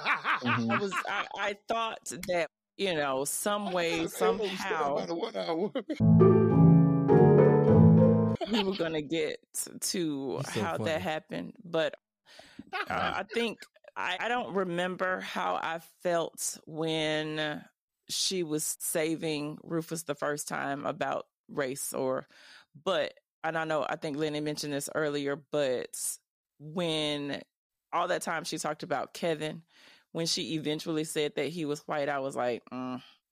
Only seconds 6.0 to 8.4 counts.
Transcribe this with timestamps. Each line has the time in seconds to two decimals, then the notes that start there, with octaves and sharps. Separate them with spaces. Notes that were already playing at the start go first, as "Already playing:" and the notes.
Already playing: A2 E3 A3
6.20 G4 A4
6.49 C#3 E3 G3
7.08 D3 F#3 A3 G#4 A#4
7.38 A4 B4
7.67 A2 E3 A3 A4 B4
7.97 A#4 C5